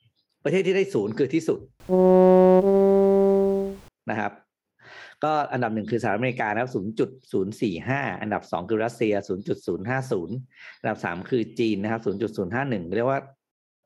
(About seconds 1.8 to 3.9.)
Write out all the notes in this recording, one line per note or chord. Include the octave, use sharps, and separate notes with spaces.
F#3
G3